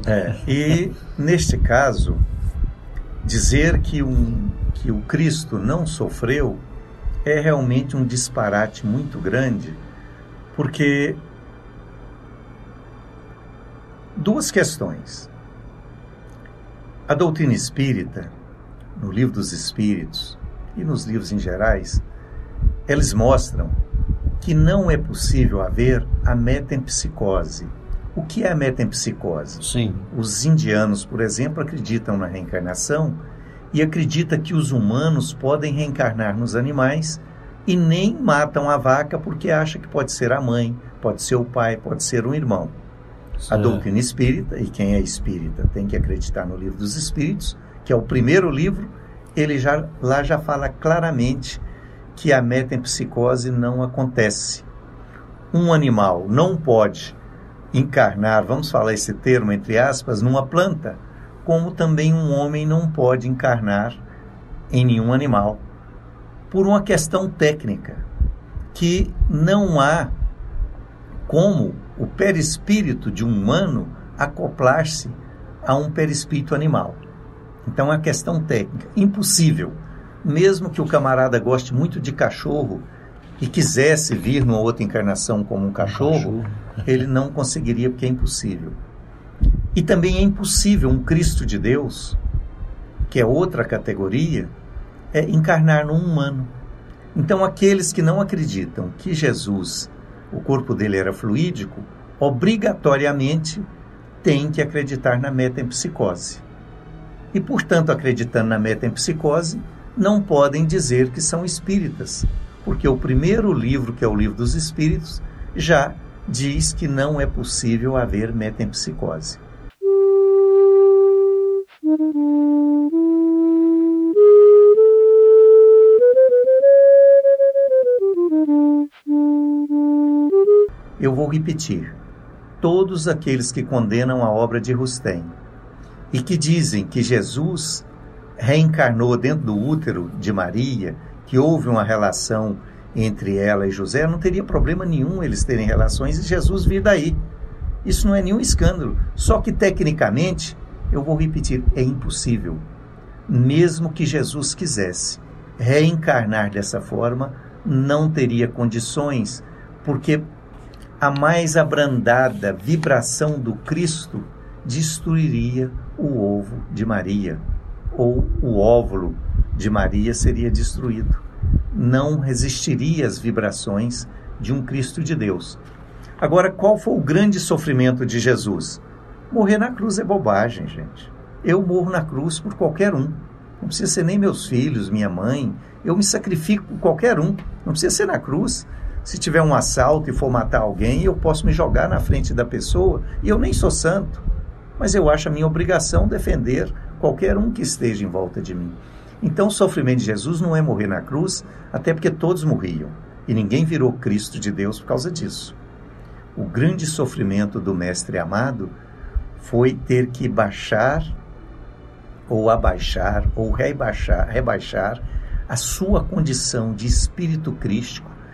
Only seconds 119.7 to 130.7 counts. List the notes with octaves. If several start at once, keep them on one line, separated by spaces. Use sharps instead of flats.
G4
D#4
D#4
D4
E4
G#4
A4
B4
C5
B4
C5
C#5
C#5
C#5
C#5
C5
B4
G4
F4
D#4
D4
D4
D4
G4
G#4